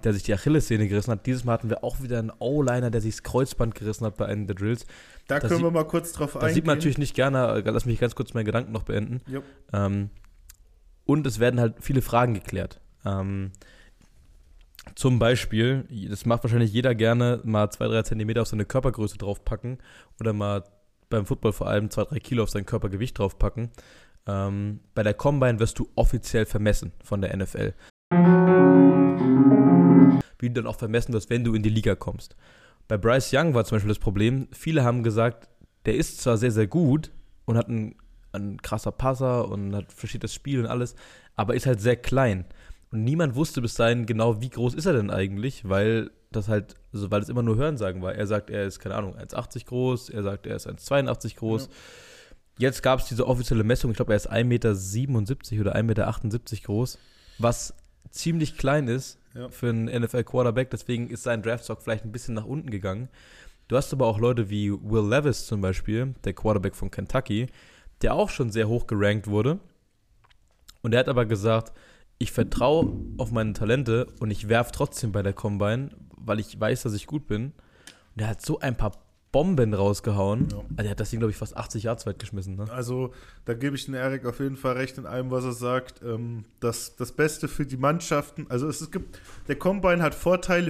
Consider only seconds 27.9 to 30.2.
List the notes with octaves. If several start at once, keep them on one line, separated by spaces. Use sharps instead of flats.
F3
F#3
F#3
C#3
C#3
C#3
C3
C#3
G#3
F3
C#3
C3
C#3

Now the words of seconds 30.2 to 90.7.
wie du dann auch vermessen wirst, wenn du in die Liga kommst. Bei Bryce Young war zum Beispiel das Problem, viele haben gesagt, der ist zwar sehr, sehr gut und hat ein, ein krasser Passer und hat versteht das Spiel und alles, aber ist halt sehr klein. Und niemand wusste bis dahin genau, wie groß ist er denn eigentlich, weil das halt, also weil es immer nur Hörensagen war. Er sagt, er ist, keine Ahnung, 1,80 groß, er sagt, er ist 1,82 groß. Jetzt gab es diese offizielle Messung, ich glaube, er ist 1,77 Meter oder 1,78 Meter groß, was ziemlich klein ist Ja. für einen NFL-Quarterback, deswegen ist sein Draftstock vielleicht ein bisschen nach unten gegangen. Du hast aber auch Leute wie Will Levis zum Beispiel, der Quarterback von Kentucky, der auch schon sehr hoch gerankt wurde. Und er hat aber gesagt, ich vertraue auf meine Talente und ich werfe trotzdem bei der Combine, weil ich weiß, dass ich gut bin. Und er hat so ein paar Bomben rausgehauen. Ja. Also er hat das Ding, glaube ich, fast 80 Yards weit geschmissen. Ne? Also, da gebe ich den Erik auf jeden Fall recht in allem, was er sagt. Ähm, das, das Beste für die Mannschaften, also es, es gibt, der Combine hat Vorteile